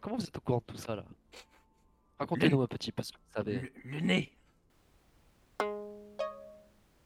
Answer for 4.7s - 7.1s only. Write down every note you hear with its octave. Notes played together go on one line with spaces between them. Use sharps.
G#3
C#5 D#5